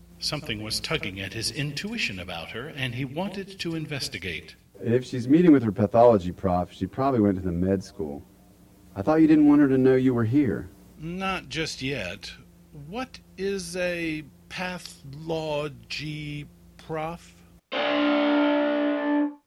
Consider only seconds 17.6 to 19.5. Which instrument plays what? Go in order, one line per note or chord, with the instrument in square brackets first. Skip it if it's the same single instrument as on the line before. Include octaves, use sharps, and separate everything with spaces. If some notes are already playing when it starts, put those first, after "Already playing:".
[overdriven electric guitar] D4 C5